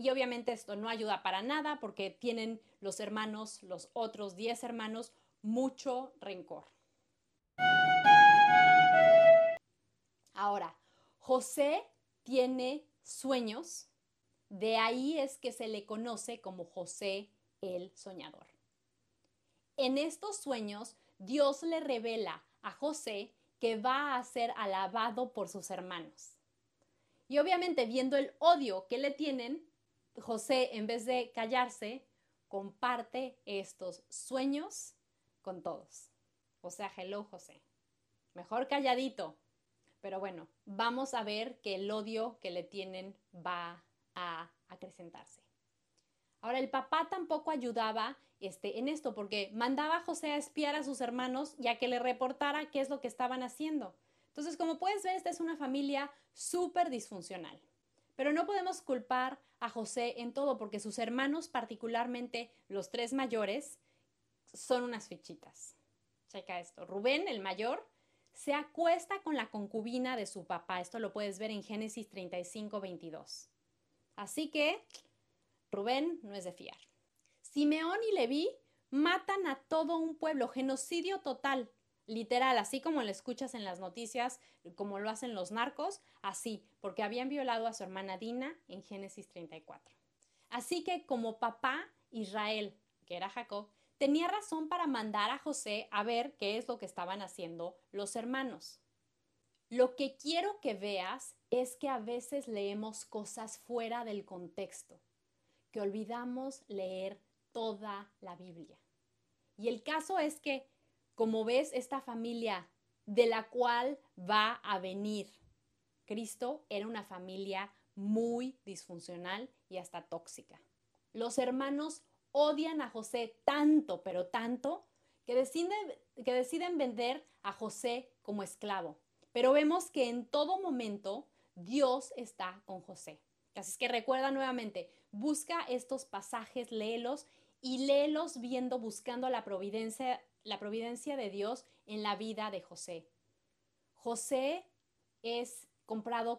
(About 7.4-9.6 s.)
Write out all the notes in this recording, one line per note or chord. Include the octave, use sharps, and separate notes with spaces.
F#5
G#5
F#5
E5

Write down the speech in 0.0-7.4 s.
y obviamente esto no ayuda para nada porque tienen los hermanos, los otros diez hermanos, mucho rencor.